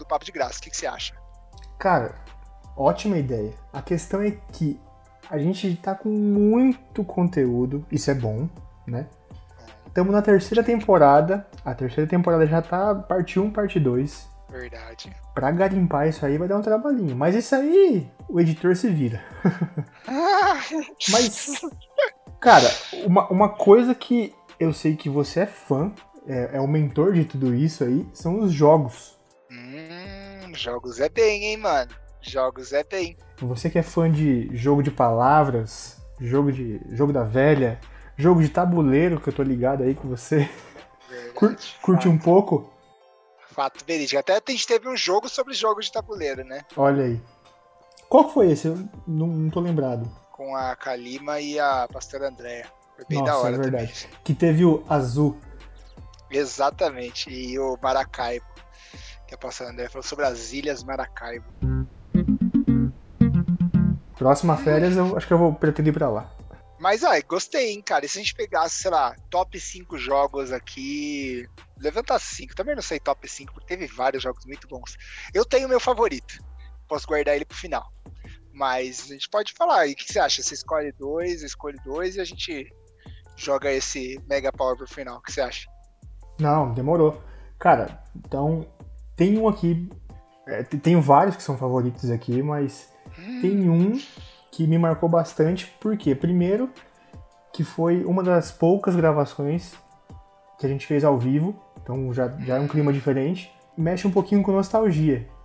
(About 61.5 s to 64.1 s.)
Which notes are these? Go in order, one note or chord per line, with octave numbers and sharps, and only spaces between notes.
C2 C3
C2 C3 F3 G#3
G#3 C4
F#3 A#3
A#3 C#4
C2 C3 A#3 C#4
D#2 C#3 F#3 A#3
F3
F3
F3
D#2 C#3 F3 G#3